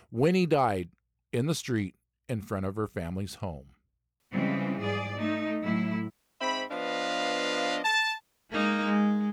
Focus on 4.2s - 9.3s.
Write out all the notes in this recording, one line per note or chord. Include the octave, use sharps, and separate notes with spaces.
C#3 E3 F3 G3 G#3 C4
G#2 G#4 D5
A3 D#4
A2 F#3 E4
G#2 C4 E5 B5
F3 B3 D4 B4 D#5 F5
A5
G#3 A#3 D#4
G#3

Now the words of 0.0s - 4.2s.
Winnie died in the street in front of her family's home.